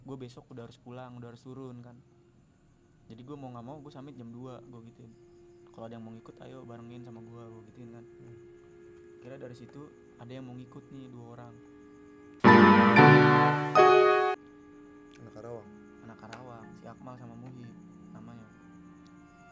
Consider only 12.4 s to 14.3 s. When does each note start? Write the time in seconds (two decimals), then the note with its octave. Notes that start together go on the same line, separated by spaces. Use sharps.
12.44 G2 A#2 G#3 A5 B5 A6
12.96 B2 D3 F#4 A5 A6 D7
13.75 F#4 G#4 D#5 F#5 D#6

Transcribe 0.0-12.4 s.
gue besok udah harus pulang udah harus turun kan. Jadi gue mau nggak mau gue sampai jam 2 gue gituin. Kalau ada yang mau ngikut ayo barengin sama gue gue gituin kan. Kira dari situ ada yang mau ngikut nih dua orang.